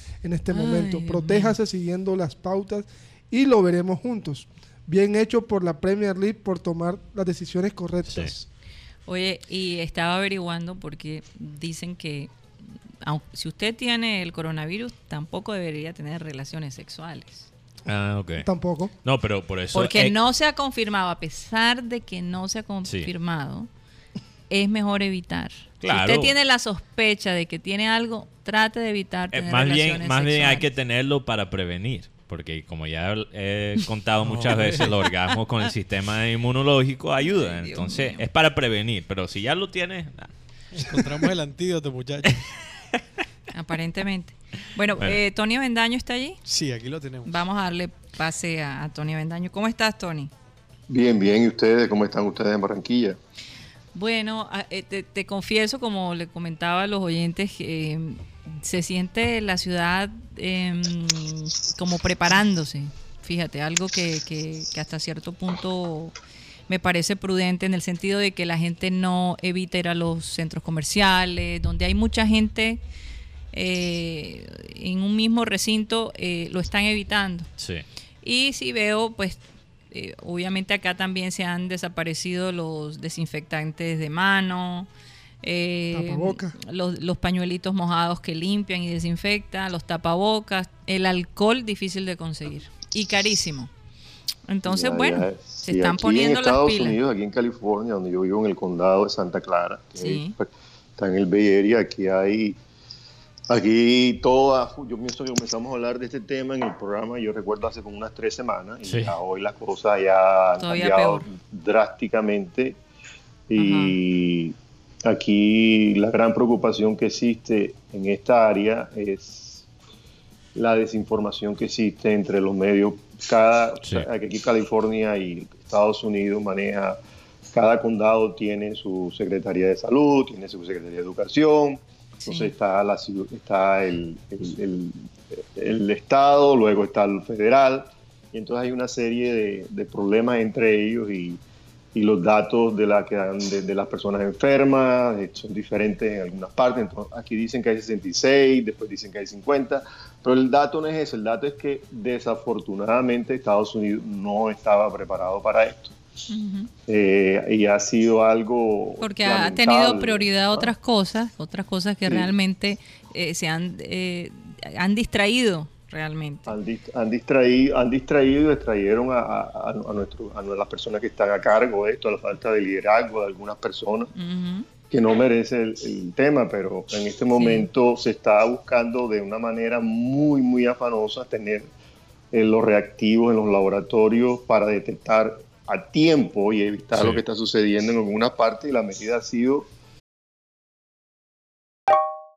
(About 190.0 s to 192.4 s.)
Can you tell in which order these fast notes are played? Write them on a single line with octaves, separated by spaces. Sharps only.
G5 D#5 C#6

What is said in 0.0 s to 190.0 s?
en este Ay, momento. Protéjase siguiendo las pautas y lo veremos juntos. Bien hecho por la Premier League por tomar las decisiones correctas. Oye, y estaba averiguando porque dicen que aun- si usted tiene el coronavirus, tampoco debería tener relaciones sexuales. Ah, ok. Tampoco. No, pero por eso. Porque eh, no se ha confirmado, a pesar de que no se ha confirmado, es mejor evitar. Claro. Si usted tiene la sospecha de que tiene algo, trate de evitar eh, tener más relaciones bien, más bien hay que tenerlo para prevenir. Porque como ya he contado muchas veces, el orgasmo con el sistema inmunológico ayuda. Entonces, mío. es para prevenir. Pero si ya lo tienes, nah. Encontramos el antídoto, muchachos. Aparentemente. Bueno, Bueno. eh, Tony Bendaño está allí. Sí, aquí lo tenemos. Vamos a darle pase a, a Tony Bendaño. ¿Cómo estás, Tony? Bien, bien. ¿Y ustedes? ¿Cómo están ustedes en Barranquilla? Bueno, eh, te, te confieso, como le comentaba a los oyentes, que, eh, se siente la ciudad em, como preparándose. Fíjate, algo que, que- que hasta cierto punto me parece prudente en el sentido de que la gente no evite ir a los centros comerciales, donde hay mucha gente eh, en un mismo recinto, eh, lo están evitando. sí. Y si veo, pues, eh, obviamente acá también se han desaparecido los desinfectantes de mano, eh, Tapabocas. los, los pañuelitos mojados que limpian y desinfectan, los tapabocas, el alcohol difícil de conseguir y carísimo. Entonces, Ya, bueno, ya. se Sí, están aquí poniendo en las Estados pilas. Unidos, aquí en California, donde yo vivo en el condado de Santa Clara, que Sí. pues, está en el Bay Area, aquí hay, aquí toda, yo pienso que comenzamos a hablar de este tema en el programa, yo recuerdo hace como unas tres semanas, y Sí. ya hoy las cosas ya han Todavía cambiado peor. drásticamente, y aquí la gran preocupación que existe en esta área es la desinformación que existe entre los medios. Cada, o sea, Sí. aquí California y Estados Unidos maneja, cada condado tiene su secretaría de salud, tiene su secretaría de educación, Sí. entonces está, la, está el, el- el- el estado, luego está el federal, y entonces hay una serie de, de problemas entre ellos y, y los datos de, la que dan de, de las personas enfermas eh, son diferentes en algunas partes. Entonces, aquí dicen que hay 66, después dicen que hay 50, pero el dato no es ese, el dato es que desafortunadamente Estados Unidos no estaba preparado para esto. Eh, y ha sido algo... Porque ha tenido prioridad ¿no? otras cosas, otras cosas que Sí. realmente eh, se han, eh, han distraído realmente. Han, dis- han distraído, han distraído y distrayeron a, a, a nuestro, a las personas que están a cargo de esto, a la falta de liderazgo de algunas personas. Que no merece el, el tema, pero en este momento se está buscando de una manera muy, muy afanosa tener eh, los reactivos en los laboratorios para detectar a tiempo y evitar Sí. lo que está sucediendo en alguna parte y la medida ha sido